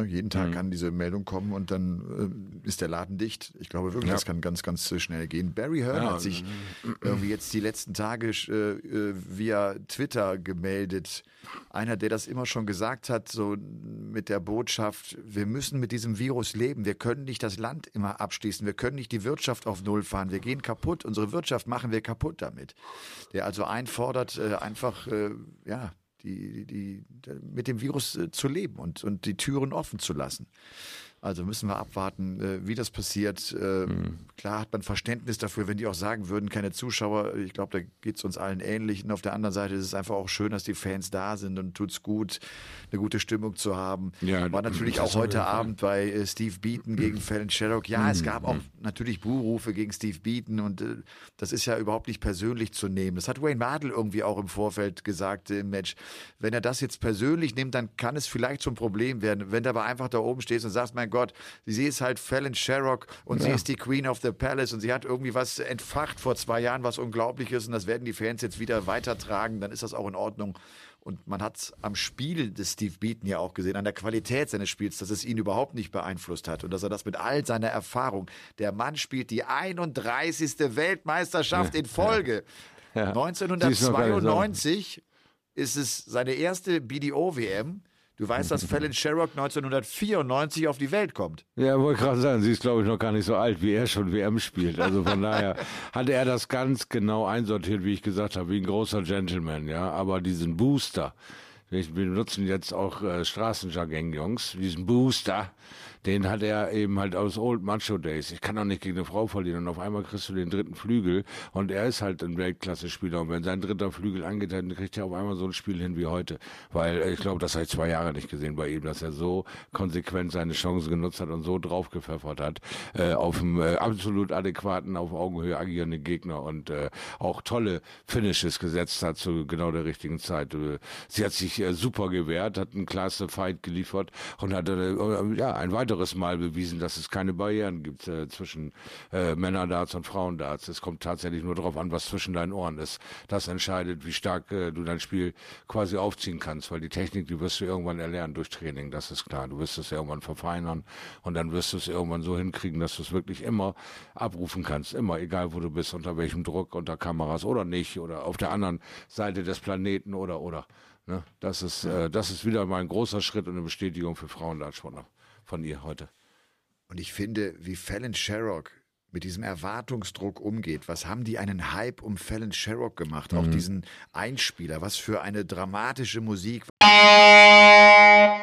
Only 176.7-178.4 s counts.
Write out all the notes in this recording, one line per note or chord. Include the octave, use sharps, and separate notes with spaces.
D#5 G#5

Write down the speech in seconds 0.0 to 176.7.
Ne? Jeden Mhm. Tag kann diese Meldung kommen und dann äh, ist der Laden dicht. Ich glaube wirklich, Ja. das kann ganz, ganz schnell gehen. Barry Hearn Ja, hat sich irgendwie jetzt die letzten Tage äh, äh, via Twitter gemeldet. Einer, der das immer schon gesagt hat, so mit der Botschaft, wir müssen mit diesem Virus leben. Wir können nicht das Land immer abschließen. Wir können nicht die Wirtschaft auf Null fahren. Wir gehen kaputt. Unsere Wirtschaft machen wir kaputt damit. Der also einfordert, äh, einfach, äh, ja, die, die, die, mit dem Virus äh, zu leben und, und die Türen offen zu lassen. Also müssen wir abwarten, äh, wie das passiert. Äh, Klar hat man Verständnis dafür, wenn die auch sagen würden, keine Zuschauer. Ich glaube, da geht's uns allen ähnlich. Und auf der anderen Seite ist es einfach auch schön, dass die Fans da sind und tut's gut, eine gute Stimmung zu haben. Ja, War natürlich auch heute. Abend bei äh, Steve Beaton gegen Fallon Sherrock. Ja, es gab auch natürlich Buhrufe gegen Steve Beaton und das ist ja überhaupt nicht persönlich zu nehmen. Das hat Wayne Mardell irgendwie auch im Vorfeld gesagt im Match. Wenn er das jetzt persönlich nimmt, dann kann es vielleicht zum Problem werden. Wenn du aber einfach da oben stehst und sagst, mein Gott, sie ist halt Fallon Sherrock und sie ist die Queen of the Palace und sie hat irgendwie was entfacht vor zwei Jahren, was unglaublich ist und das werden die Fans jetzt wieder weitertragen, dann ist das auch in Ordnung. Und man hat am Spiel des Steve Beaton ja auch gesehen, an der Qualität seines Spiels, dass es ihn überhaupt nicht beeinflusst hat und dass er das mit all seiner Erfahrung, der Mann spielt die 31. Weltmeisterschaft in Folge. Ja. Die ist noch gar nicht so. 1992 ist es seine erste BDO-WM. Du weißt, dass Fallon Sherrock 1994 auf die Welt kommt. Ja, wollte gerade sagen, sie ist, glaube ich, noch gar nicht so alt, wie er schon WM spielt. Also von daher hatte er das ganz genau einsortiert, wie ich gesagt habe, wie ein großer Gentleman, ja. Aber diesen Booster, wir benutzen jetzt auch äh, Straßenjargon, Jungs, diesen Booster, den hat er eben halt aus Old Macho Days. Ich kann doch nicht gegen eine Frau verlieren und auf einmal kriegst du den dritten Flügel und er ist halt ein Weltklasse-Spieler und wenn sein dritter Flügel angeht, dann kriegt er auf einmal so ein Spiel hin wie heute. Weil äh, ich glaube, das habe ich zwei Jahre nicht gesehen bei ihm, dass er so konsequent seine Chancen genutzt hat und so draufgepfeffert hat äh, auf einem äh, absolut adäquaten, auf Augenhöhe agierenden Gegner und äh, auch tolle Finishes gesetzt hat zu genau der richtigen Zeit. Äh, Sie hat sich äh, super gewehrt, hat einen klasse Fight geliefert und hat äh, äh, ja ein weiteres Mal bewiesen, dass es keine Barrieren gibt äh, zwischen äh, Männerdarts und Frauendarts. Es kommt tatsächlich nur darauf an, was zwischen deinen Ohren ist. Das entscheidet, wie stark äh, du dein Spiel quasi aufziehen kannst, weil die Technik, die wirst du irgendwann erlernen durch Training, das ist klar. Du wirst es irgendwann verfeinern und dann wirst du es irgendwann so hinkriegen, dass du es wirklich immer abrufen kannst, immer, egal wo du bist, unter welchem Druck, unter Kameras oder nicht oder auf der anderen Seite des Planeten oder oder. Ne? Das ist äh, das ist wieder mal ein großer Schritt und eine Bestätigung für Frauendartsportler von ihr heute. Und ich finde, wie Fallon Sherrock mit diesem Erwartungsdruck umgeht. Was haben die einen Hype um Fallon Sherrock gemacht? Auch diesen Einspieler. Was für eine dramatische Musik.